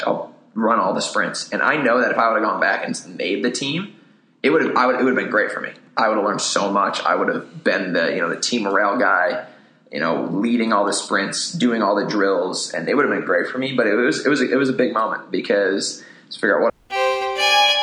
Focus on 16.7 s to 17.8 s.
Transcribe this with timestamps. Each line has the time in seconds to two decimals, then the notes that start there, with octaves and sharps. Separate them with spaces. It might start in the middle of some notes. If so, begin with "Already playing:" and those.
16.91 G4 C5
17.36 D5 G#5